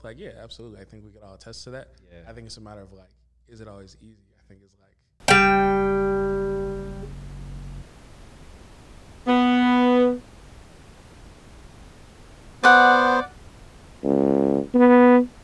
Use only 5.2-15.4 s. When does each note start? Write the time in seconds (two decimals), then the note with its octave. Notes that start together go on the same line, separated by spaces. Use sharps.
5.28 F#1 G3 G5
9.28 B3
12.64 B3 C5 D5 F#5
14.04 C#2
14.74 B3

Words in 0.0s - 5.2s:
Like yeah, absolutely. I think we could all attest to that. Yeah. I think it's a matter of like, is it always easy? I think it's like